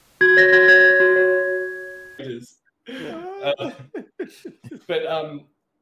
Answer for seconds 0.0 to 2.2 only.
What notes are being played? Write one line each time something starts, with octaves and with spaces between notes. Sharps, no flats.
F#4 G#6
C#5 A#6
F#4 G#6
C#5 G#6
C#5
F#4
C#5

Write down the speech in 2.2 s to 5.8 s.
ages. Uh, but um,